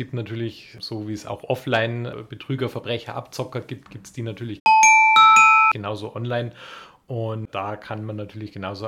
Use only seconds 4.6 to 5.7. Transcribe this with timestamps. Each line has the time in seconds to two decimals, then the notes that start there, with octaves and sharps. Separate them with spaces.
4.66 A5
4.83 D7
5.16 E6
5.36 D#7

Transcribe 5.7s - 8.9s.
genauso online. Und da kann man natürlich genauso